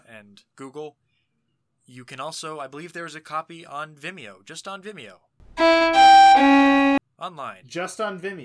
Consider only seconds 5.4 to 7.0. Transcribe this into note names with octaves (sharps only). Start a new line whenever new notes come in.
E4
G5
C#4